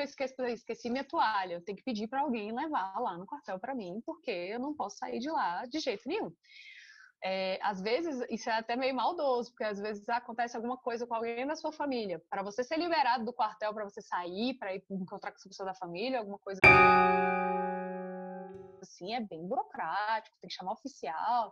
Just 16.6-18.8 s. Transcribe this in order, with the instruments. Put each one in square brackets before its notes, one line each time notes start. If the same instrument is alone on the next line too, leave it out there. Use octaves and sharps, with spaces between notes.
[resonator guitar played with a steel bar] F#3 [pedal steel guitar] G4 G#5 D#6 [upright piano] D7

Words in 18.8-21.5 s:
assim, é bem burocrático, tem que chamar oficial,